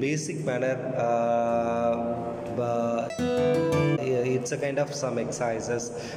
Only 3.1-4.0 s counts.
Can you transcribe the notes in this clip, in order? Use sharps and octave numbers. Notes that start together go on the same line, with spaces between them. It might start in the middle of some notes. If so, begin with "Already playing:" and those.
Already playing: E5
B3
D3
E4
D3 D5